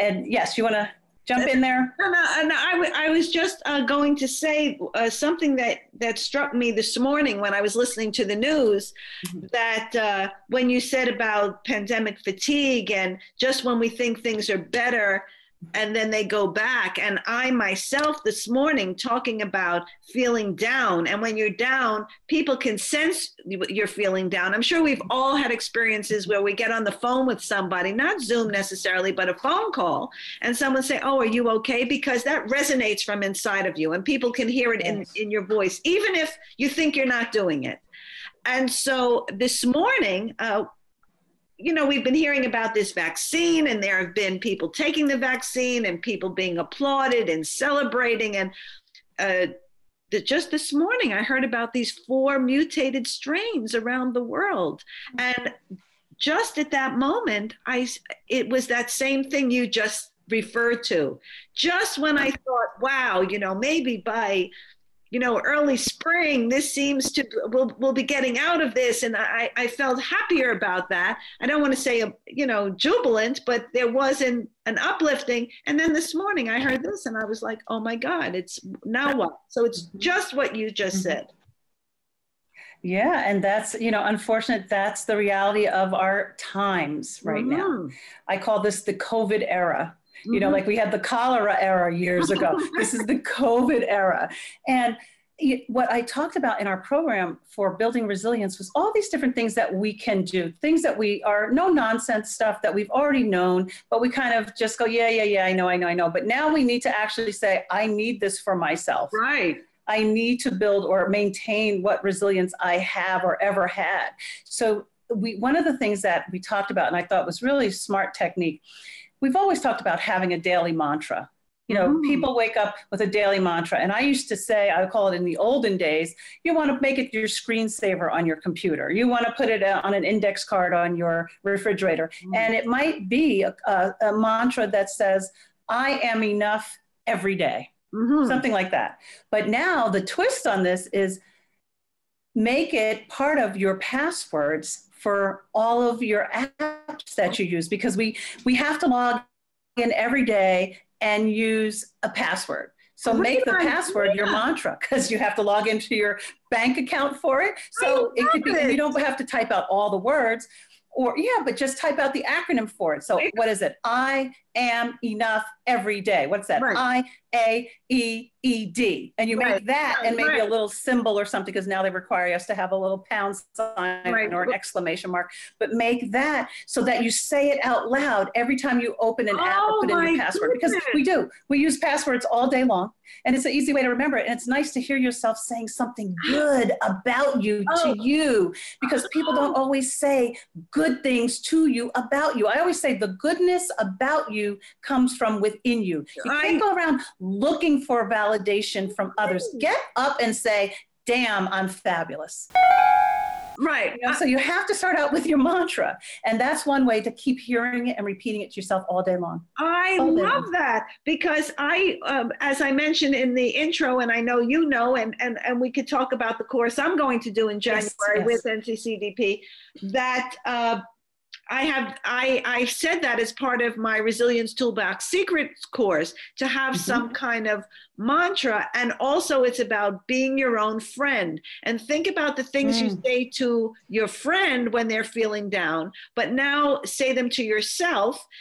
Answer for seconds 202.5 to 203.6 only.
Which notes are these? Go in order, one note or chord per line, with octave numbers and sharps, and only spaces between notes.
F#5
F5
G5
G#5